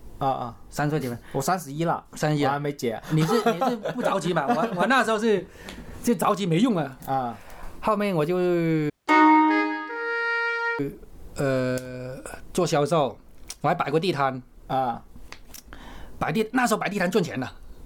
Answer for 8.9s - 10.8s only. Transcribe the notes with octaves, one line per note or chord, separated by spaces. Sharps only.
D#4 F#4
G#4
A#4